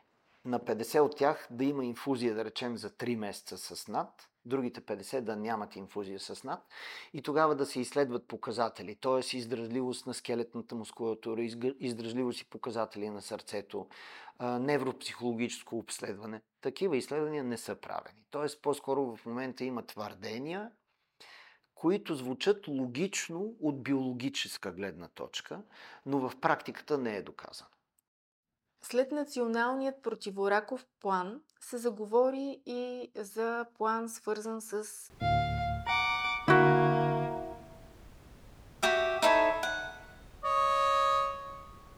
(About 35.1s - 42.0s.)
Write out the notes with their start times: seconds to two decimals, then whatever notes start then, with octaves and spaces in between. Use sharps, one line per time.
35.21 D2 A2 F5
35.87 F#5 A#5 D6
36.48 D3 A#3 E4 F#4
38.83 F#4 G4 E5
39.22 D#4 E4 A4 C#5
39.63 F#5
40.44 C#5 D#5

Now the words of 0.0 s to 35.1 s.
на 50 от тях да има инфузия, да речем, за 3 месеца с над, другите 50 да нямат инфузия с над и тогава да се изследват показатели, т.е. издръжливост на скелетната мускулатура, издръжливост и показатели на сърцето, невропсихологическо обследване. Такива изследвания не са правени. Т.е. по-скоро в момента има твърдения, които звучат логично от биологическа гледна точка, но в практиката не е доказано. След националният противораков план се заговори и за план свързан с